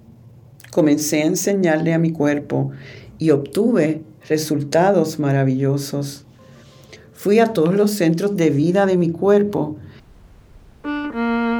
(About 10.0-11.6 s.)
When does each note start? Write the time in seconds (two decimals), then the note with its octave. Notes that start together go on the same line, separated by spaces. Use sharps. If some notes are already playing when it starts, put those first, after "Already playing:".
10.85 D4
11.13 A#3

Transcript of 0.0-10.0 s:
Comencé a enseñarle a mi cuerpo y obtuve resultados maravillosos. Fui a todos los centros de vida de mi cuerpo